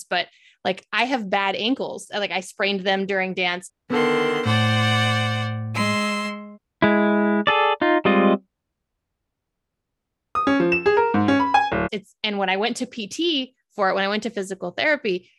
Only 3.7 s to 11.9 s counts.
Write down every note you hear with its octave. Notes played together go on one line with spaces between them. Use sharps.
D3 D#3 B3 A4 C6
A2 C5 D5 F#5
G#3 C6 E6
G#3 E4
G#4 A4 D5
D#4 F4
G3 G#3 C4 F4 D#5
D#6
C#4
F3
E7
G#4
A#4
G#2
C#4
B5
G#5
D1